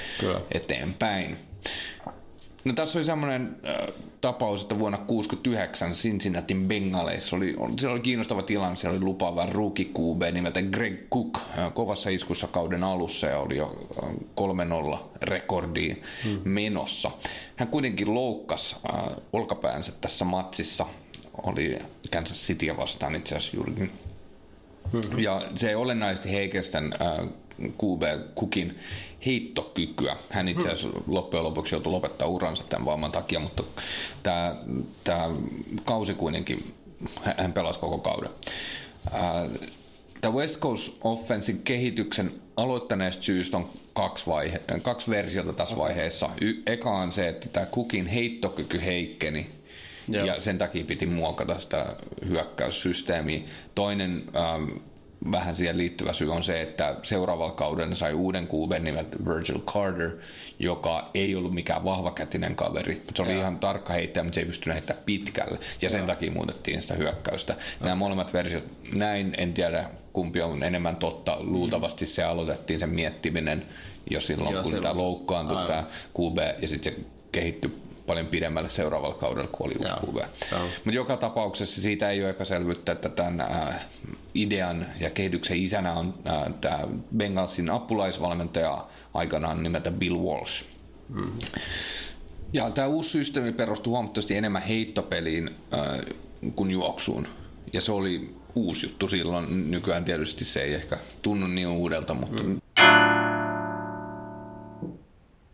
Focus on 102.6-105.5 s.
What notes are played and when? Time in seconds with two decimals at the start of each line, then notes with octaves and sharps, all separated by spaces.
102.77 A2 F#3 D4 F4 F#5